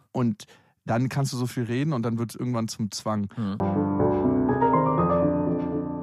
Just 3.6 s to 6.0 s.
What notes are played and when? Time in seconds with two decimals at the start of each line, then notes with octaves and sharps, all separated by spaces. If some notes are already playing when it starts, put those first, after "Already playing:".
Already playing: G2 F3 G4 G5
3.75 D3
3.99 D2
4.24 C3
4.48 C3 G#4 G#5
4.61 A#4 A#5
4.73 D#3 C5 C6
4.86 D6
4.98 F2 D#6
5.09 D5 D6
5.22 D3
5.47 F2
5.72 D3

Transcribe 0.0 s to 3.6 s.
Und dann kannst du so viel reden und dann wird es irgendwann zum Zwang. Mhm.